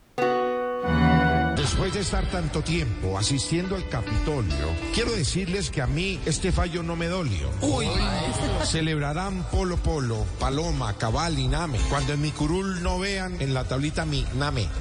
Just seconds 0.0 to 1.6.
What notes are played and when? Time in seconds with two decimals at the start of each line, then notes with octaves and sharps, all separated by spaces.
0.18 B3 F#4
0.83 D#2 C#3 E3 F#5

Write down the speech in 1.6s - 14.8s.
Después de estar tanto tiempo asistiendo al Capitolio, quiero decirles que a mí este fallo no me dolió. Uy, celebrarán Polo Polo, Paloma, Cabal y Name. Cuando en mi curul no vean en la tablita mi Name.